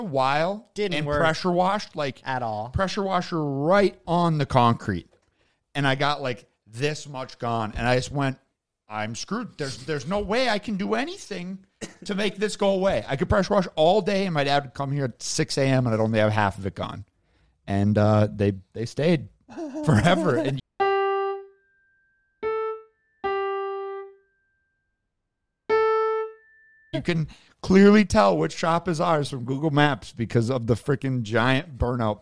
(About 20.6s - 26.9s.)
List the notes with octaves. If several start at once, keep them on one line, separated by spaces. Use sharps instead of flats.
G4
A4
G4
A4